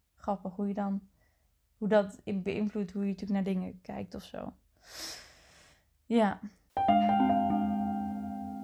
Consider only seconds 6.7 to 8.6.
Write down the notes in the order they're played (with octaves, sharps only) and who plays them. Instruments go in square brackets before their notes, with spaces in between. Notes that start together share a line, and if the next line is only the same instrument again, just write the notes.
[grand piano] G5
[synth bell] G#3 [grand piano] F5
[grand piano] G5
[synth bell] C4
[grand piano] F5
[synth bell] G#3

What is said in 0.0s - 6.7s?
grappig hoe je dan hoe dat beïnvloedt hoe je natuurlijk naar dingen kijkt of zo. Ja.